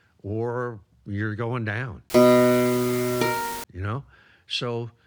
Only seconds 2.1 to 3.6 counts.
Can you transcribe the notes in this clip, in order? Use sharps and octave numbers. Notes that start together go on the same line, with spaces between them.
B2
A#4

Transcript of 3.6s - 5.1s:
You know, so